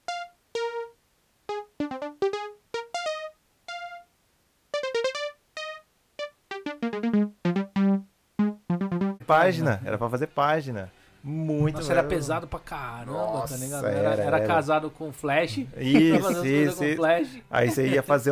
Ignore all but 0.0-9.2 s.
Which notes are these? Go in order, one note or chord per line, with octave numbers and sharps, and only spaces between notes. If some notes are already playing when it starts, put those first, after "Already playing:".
F5
A#4
G#4
D4
C4
D4
G4
G#4
A#4
F5
D#5
F5
D5
C5
A#4
C5
D5
D#5
D5
G4
D4
A#3
G#3
A#3
G#3
F3
G3
G3
G#3
F3
G3
F3
G3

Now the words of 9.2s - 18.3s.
página. Era pra fazer página. Muito. Nossa, era pesado pra caramba, Nossa, tá ligado? era, Era, era casado com Flash. Isso, isso. Flash. Aí você ia fazer